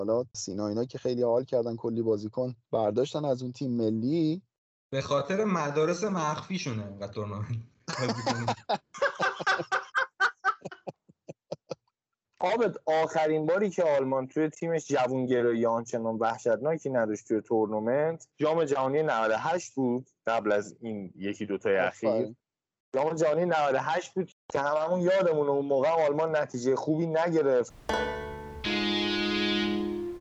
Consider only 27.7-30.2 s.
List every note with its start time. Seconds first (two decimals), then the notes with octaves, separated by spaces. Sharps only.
27.89 D2 A3 B4
28.65 G#2 G#3 F4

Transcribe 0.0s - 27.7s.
حالا سینا اینا که خیلی حال کردن کلی بازیکن برداشتن از اون تیم ملی. به خاطر مدارس مخفیشونه و تورنمنت. قابد آخرین باری که آلمان توی تیمش جوونگرایی آنچنان وحشتناکی نداشت توی تورنمنت جام جهانی 98 بود قبل از این یکی دوتای اخیر. جام جهانی 98 بود که هممون یادمونه اون موقع آلمان نتیجه خوبی نگرفت.